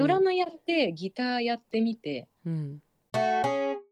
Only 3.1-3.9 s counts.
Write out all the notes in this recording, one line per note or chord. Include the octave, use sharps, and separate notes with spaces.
A3 F#4
C#4 G#4